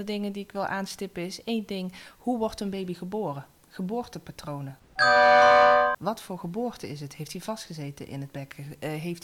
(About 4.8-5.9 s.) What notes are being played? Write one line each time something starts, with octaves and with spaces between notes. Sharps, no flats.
B3 D5 F#5 D#6 G6 G#6
C6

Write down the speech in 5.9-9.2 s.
Wat voor geboorte is het? Heeft hij vastgezeten in het bekken? Eh, heeft